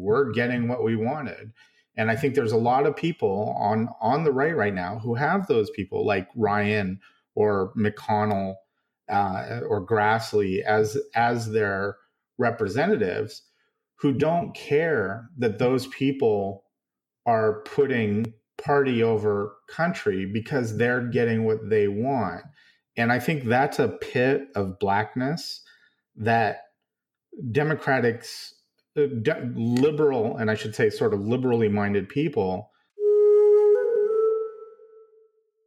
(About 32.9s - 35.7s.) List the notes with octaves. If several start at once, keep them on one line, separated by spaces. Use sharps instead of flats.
G#4
B4
A#4
G#4
A4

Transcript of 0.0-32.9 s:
We're getting what we wanted. And I think there's a lot of people on on the right right now who have those people like Ryan or McConnell uh, or Grassley as as their representatives who don't care that those people are putting party over country because they're getting what they want. And I think that's a pit of blackness that Democrats, uh, liberal, and I should say sort of liberally minded people